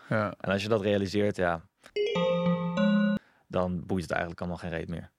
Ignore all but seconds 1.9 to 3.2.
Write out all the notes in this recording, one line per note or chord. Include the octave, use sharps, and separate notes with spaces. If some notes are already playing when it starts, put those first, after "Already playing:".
G#4
A#4
F3 C5
F3
G#3 C#5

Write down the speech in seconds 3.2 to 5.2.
dan boeit het eigenlijk allemaal geen reet meer.